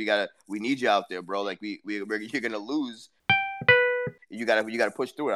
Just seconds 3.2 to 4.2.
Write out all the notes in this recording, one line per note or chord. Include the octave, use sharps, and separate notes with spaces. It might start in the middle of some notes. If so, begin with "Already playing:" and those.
G5
B4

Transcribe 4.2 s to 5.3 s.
You gotta, you gotta push through it.